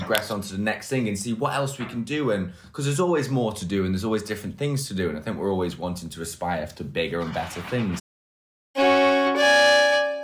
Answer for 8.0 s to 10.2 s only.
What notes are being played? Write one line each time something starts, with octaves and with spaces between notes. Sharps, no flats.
C#4 F#4
D5 G#5